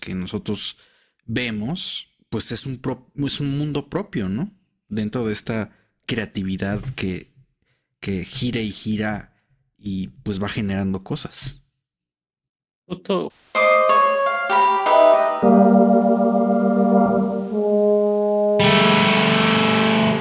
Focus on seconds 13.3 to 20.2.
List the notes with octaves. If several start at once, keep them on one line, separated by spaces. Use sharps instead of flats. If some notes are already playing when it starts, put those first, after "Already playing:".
C5 D#5 D6
C#5
F5
G4 A#5 B5
D#4 G4 B4 E5
D#5
G3 A#3
G#3
G3 A3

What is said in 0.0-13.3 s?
que nosotros vemos, pues es un, es un mundo propio, ¿no? Dentro de esta creatividad que, que gira y gira y pues va generando cosas. Justo,